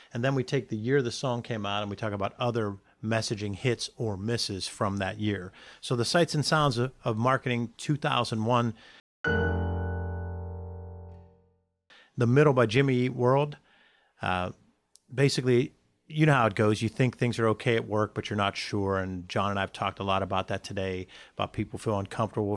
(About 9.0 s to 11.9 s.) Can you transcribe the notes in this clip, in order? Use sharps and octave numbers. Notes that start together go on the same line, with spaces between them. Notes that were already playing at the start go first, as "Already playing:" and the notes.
F1 A#4 F#6